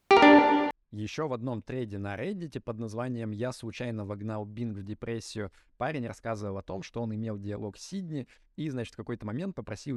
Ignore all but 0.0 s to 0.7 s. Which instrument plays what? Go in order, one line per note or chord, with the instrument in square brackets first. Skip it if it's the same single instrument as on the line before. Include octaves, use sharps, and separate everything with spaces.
[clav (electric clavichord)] G4
A#4
D4